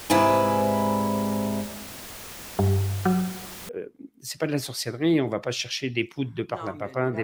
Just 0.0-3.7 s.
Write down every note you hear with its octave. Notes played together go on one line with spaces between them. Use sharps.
G#2 C3 E4 B4 D5 G#5
G2
F#3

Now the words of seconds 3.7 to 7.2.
c'est pas de la sorcellerie, on va pas chercher des poudres de par papin, des